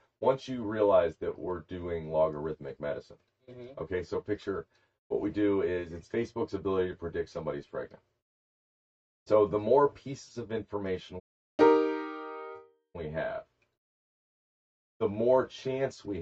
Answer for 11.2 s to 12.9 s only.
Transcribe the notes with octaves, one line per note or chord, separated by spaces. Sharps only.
D#4 G4 A#4 A#5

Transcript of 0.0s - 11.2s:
once you realize that we're doing logarithmic medicine, hmm okay. So picture what we do is it's Facebook's ability to predict somebody's pregnant. So the more pieces of information